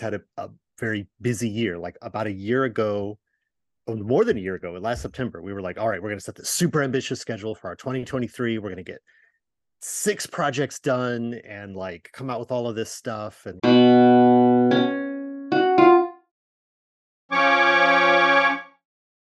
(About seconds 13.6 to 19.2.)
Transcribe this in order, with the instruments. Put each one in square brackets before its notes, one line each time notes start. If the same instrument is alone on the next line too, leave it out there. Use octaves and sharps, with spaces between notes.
[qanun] B2
C#4
F#4
F4
[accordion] F3 C#4 C#5 C#6 D6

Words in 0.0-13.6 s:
had a, a very busy year like about a year ago oh, more than a year ago, last September, we were like, all right, we're going to set this super ambitious schedule for our 2023. We're going to get six projects done and like come out with all of this stuff and